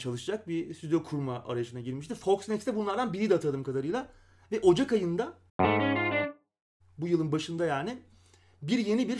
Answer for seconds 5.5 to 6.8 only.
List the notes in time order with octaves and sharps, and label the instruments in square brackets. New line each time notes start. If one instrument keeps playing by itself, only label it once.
[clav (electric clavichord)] F#2
[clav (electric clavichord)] G#2 [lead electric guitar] A3
[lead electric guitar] C#4
F4
D4